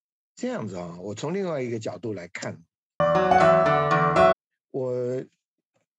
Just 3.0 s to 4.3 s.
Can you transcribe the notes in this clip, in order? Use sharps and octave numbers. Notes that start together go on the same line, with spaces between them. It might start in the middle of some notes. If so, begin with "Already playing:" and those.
Already playing: E2 D5
F#3
F#5
E2 E5
D3
E2
F#3 E5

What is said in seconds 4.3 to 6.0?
我